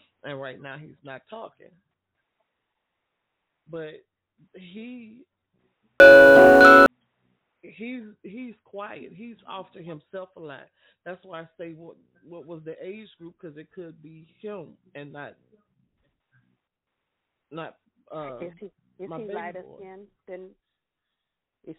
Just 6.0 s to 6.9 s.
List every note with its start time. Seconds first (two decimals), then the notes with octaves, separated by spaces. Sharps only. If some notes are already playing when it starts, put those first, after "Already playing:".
Already playing: C#3 E3 C#4 B4 F#6
6.35 E3 B3 F#4
6.61 F#6
6.65 E6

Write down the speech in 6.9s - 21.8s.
he's he's quiet. He's off to himself a lot. That's why I say what what was the age group because it could be him and not not uh is he is he lighter boy. skin than is